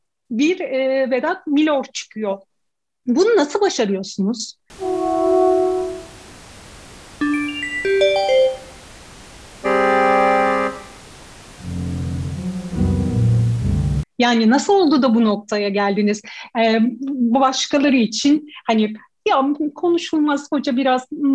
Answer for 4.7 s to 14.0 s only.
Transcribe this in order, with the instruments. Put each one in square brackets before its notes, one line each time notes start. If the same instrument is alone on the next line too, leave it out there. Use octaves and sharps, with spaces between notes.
[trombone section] E4 F#4
[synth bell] D4
D7
F7
B6
G4
D5
G5
C5
[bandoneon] G3 C4 G4 G#4 D5
[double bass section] F1 D3
F3 F#3
C2 F2 D#3 F#3 G3 B3
A#1 F2
F#1 C2 G2 D3 G3 A3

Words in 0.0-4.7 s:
bir e, Vedat Milor çıkıyor bunu nasıl başarıyorsunuz?